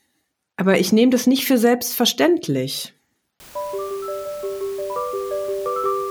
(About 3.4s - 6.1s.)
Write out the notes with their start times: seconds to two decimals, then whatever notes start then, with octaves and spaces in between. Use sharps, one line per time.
3.55 D5 B5
3.73 G4
3.79 D6
3.91 G4
4.02 E6
4.08 D5
4.25 D5
4.43 G4
4.61 G4
4.78 D5
4.90 B5
4.96 B4 D6
5.13 G4
5.31 D5
5.48 G4
5.66 B4 D6
5.76 E6
5.84 G4 D6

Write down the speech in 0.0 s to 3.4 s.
aber ich nehme das nicht für selbstverständlich.